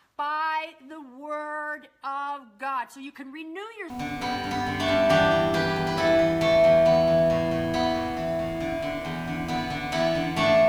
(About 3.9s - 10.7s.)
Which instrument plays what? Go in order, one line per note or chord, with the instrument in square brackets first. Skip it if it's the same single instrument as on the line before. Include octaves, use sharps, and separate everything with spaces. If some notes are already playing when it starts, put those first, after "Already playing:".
Already playing: [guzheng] B3
D3
G2 B3
G2
B3
D3
A3 D4
G2
E2 D4 G4
E3
E2 G4 B4
E2
B4
E2 E4 A4
E3
E3 A3
E2
E3 B3
E3
A2
A2
E3 B3
A2
E3
A2
D3
D3
E2
D3
D3 B3
D3
E2 B3 E4
D3
A2 A3 D4